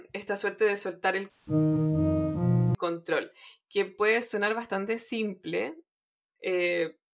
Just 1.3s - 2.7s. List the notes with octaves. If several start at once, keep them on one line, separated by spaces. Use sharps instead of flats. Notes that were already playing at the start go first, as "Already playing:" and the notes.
D#3 D#4
F2 D#4
B2 F3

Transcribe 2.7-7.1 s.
control, que puede sonar bastante simple, eh,